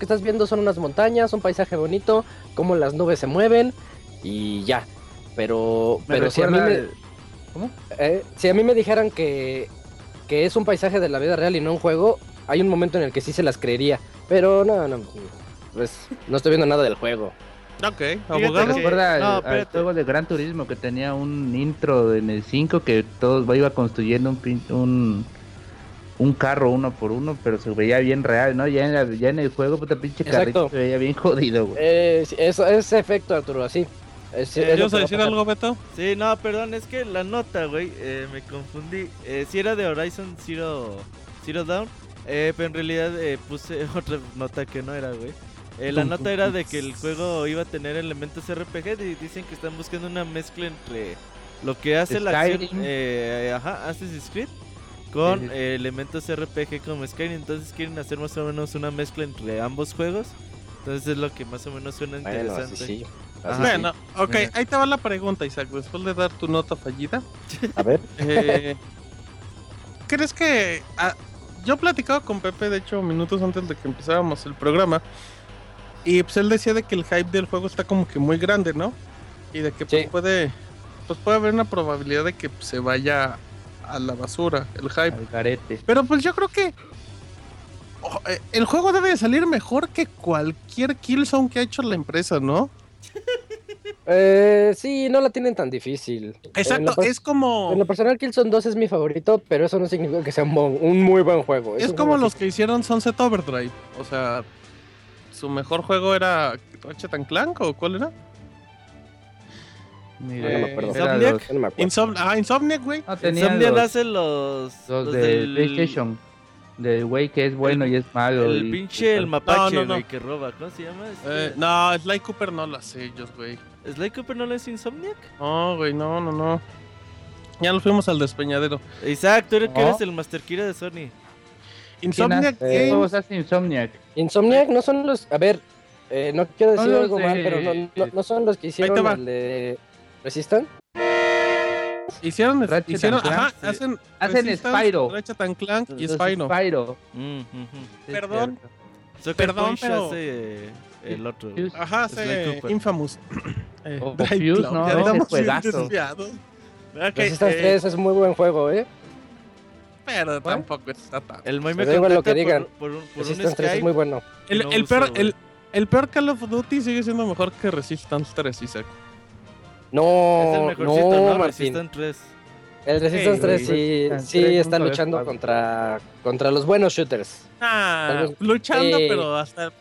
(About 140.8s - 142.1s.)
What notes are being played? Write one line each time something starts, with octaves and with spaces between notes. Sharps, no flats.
F4 A#4 D#5 E5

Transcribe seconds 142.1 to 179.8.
Hicieron, Ratchet hicieron, and Clank, ajá, sí. hacen, Hacen Spyro. Ratchet and Clank y Los Spyro. Spyro. Mm, ujú. Sí, Perdón. Perdón, Punch pero- hace el otro. Ajá, hace. Infamous. Eh, O Drive Fuse, Club, ¿no? ya juegazo. Resistance eh, 3 es muy buen juego, ¿eh? Pero tampoco está tan. El me igual lo que digan. por, por un, por un Resistance 3 es muy bueno. El, no el uso, peor, el peor Call of Duty sigue siendo mejor que Resistance 3, Isaac. Es el No, no, ¿no? Martín. Resistant 3. El Resistance Sí, 3 sí, Resistance sí 3 está luchando contra, contra los buenos shooters. Ah, vez- luchando, pero hasta.